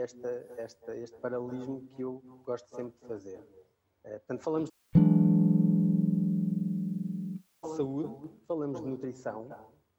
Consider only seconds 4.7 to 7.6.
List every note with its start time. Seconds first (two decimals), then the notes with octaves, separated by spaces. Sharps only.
4.95 E3 F#3 G#3 D4